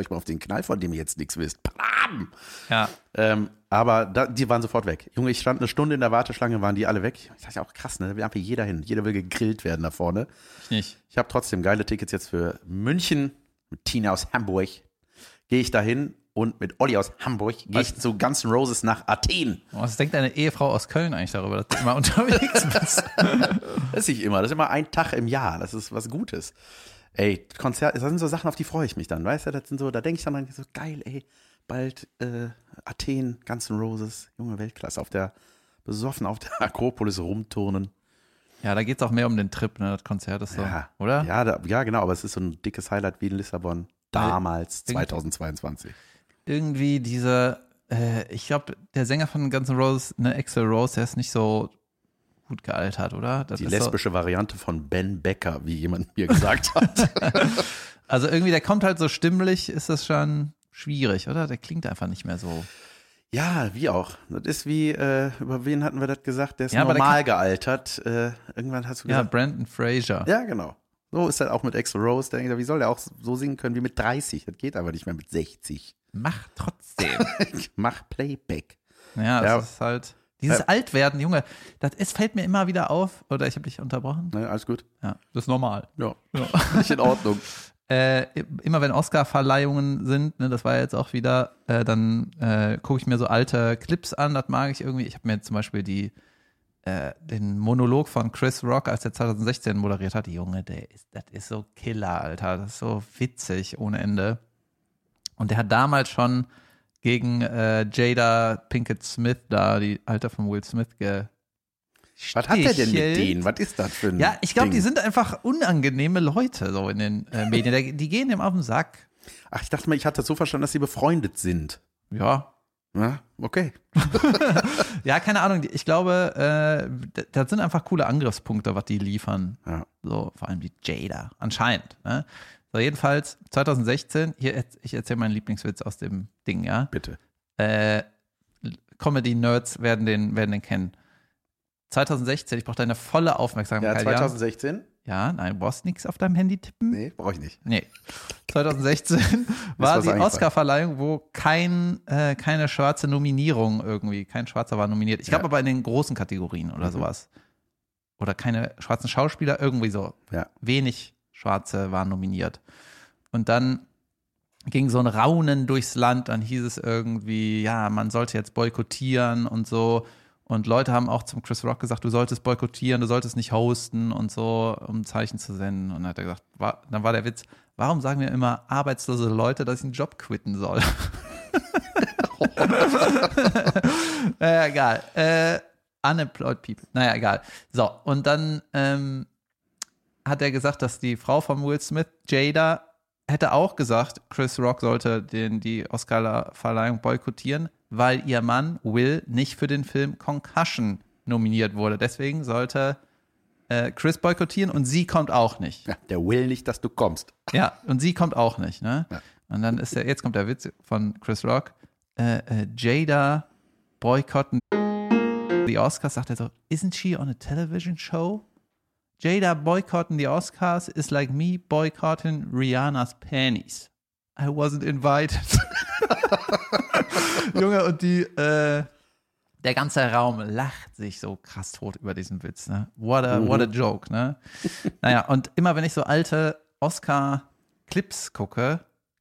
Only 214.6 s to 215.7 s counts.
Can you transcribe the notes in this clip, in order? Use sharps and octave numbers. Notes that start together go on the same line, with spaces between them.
G#3
A#3
F3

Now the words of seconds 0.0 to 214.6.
euch mal auf den Knall, von dem ihr jetzt nichts wisst. Bam! Ja. Ähm, aber da, die waren sofort weg. Junge, ich stand eine Stunde in der Warteschlange, waren die alle weg. Ich dachte auch krass, ne? Da will einfach jeder hin. Jeder will gegrillt werden da vorne. Ich nicht. Ich habe trotzdem geile Tickets jetzt für München mit Tina aus Hamburg. Gehe ich dahin und mit Olli aus Hamburg gehe ich zu Guns N' Roses nach Athen. Was denkt deine Ehefrau aus Köln eigentlich darüber, dass du immer unterwegs bist? Das ist nicht immer. Das ist immer ein Tag im Jahr. Das ist was Gutes. Ey, Konzert, das sind so Sachen, auf die freue ich mich dann. Weißt du, das sind so, da denke ich dann so, geil, ey, bald äh, Athen, Guns N' Roses, junge Weltklasse, auf der, besoffen auf der Akropolis rumturnen. Ja, da geht's auch mehr um den Trip, ne? Das Konzert ist so, Ja, oder? Ja, da, ja, genau, aber es ist so ein dickes Highlight wie in Lissabon. Damals, Irgendwie- 2022. Irgendwie diese, äh, ich glaube, der Sänger von Guns N' Roses, ne, Axel Rose, der ist nicht so gut gealtert, oder? Das Die lesbische Variante von Ben Becker, wie jemand mir gesagt hat. So, also irgendwie, der kommt halt so stimmlich, ist das schon schwierig, oder? Der klingt einfach nicht mehr so. ja, wie auch. Das ist wie, äh, über wen hatten wir das gesagt? Der ist Ja, aber der normal gealtert. Äh, irgendwann hast du Ja, gesagt. Brandon Fraser. Ja, genau. So ist das auch mit Axel Rose. Der, denkt, wie soll der auch so singen können wie mit 30? Das geht aber nicht mehr mit 60. Mach trotzdem. Mach Playback. Ja, das Ja. ist halt. Dieses Ja. Altwerden, Junge, das es fällt mir immer wieder auf. Oder ich habe dich unterbrochen. Ne, alles gut? Ja, das ist normal. Ja. Nicht in Ordnung. Äh, immer wenn Oscar-Verleihungen sind, ne, das war jetzt auch wieder, äh, dann äh, gucke ich mir so alte Clips an, das mag ich irgendwie. Ich habe mir zum Beispiel die äh, den Monolog von Chris Rock, als er 2016 moderiert hat, Junge, der ist, das ist so Killer, Alter, das ist so witzig ohne Ende. Und der hat damals schon gegen äh, Jada Pinkett Smith da, die Alter von Will Smith, ge Was hat der denn mit denen? Was ist das für ein Ja, ich glaube, die sind einfach unangenehme Leute so in den äh, Medien. Die gehen dem auf den Sack. Ach, ich dachte mal, ich hatte das so verstanden, dass sie befreundet sind. Ja, Ja, okay. Ja, keine Ahnung. Ich glaube, äh, das sind einfach coole Angriffspunkte, was die liefern. Ja. So, vor allem die Jada, anscheinend. Ne? So, jedenfalls 2016, hier, ich erzähle meinen Lieblingswitz aus dem Ding, ja. Bitte. Äh, Comedy-Nerds werden den, werden den kennen. 2016, ich brauche deine volle Ja, Aufmerksamkeit. 2016? Ja, nein, du brauchst nichts auf deinem Handy tippen. Nee, brauche ich nicht. Nee. 2016 war die. Oscarverleihung, wo kein, äh, keine schwarze Nominierung irgendwie, kein Schwarzer war nominiert. Ich glaube Ja. aber in den großen Kategorien oder sowas. Oder keine schwarzen Schauspieler, irgendwie so. Ja. Wenig Schwarze waren nominiert. Und dann ging so ein Raunen durchs Land, dann hieß es irgendwie, ja, man sollte jetzt boykottieren und so. Und Leute haben auch zum Chris Rock gesagt, du solltest boykottieren, du solltest nicht hosten und so, um Zeichen zu senden. Und dann hat er gesagt, war, dann war der Witz, warum sagen wir immer arbeitslose Leute, dass ich einen Job quitten soll? naja, egal. Äh, unemployed people. Naja, egal. So, und dann ähm, hat er gesagt, dass die Frau von Will Smith, Jada, hätte auch gesagt, Chris Rock sollte den, die Oscar-Verleihung boykottieren, weil ihr Mann Will nicht für den Film Concussion nominiert wurde. Deswegen sollte äh, Chris boykottieren und sie kommt auch nicht. Ja, der will nicht, dass du kommst. Ja, und sie kommt auch nicht, ne? Ja. Und dann ist der, jetzt kommt der Witz von Chris Rock. Äh, äh, Jada boykotten